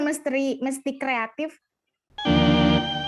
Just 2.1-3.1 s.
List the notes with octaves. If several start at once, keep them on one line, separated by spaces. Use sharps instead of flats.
G#5
D#2 D3 F3 A#3 D4 G5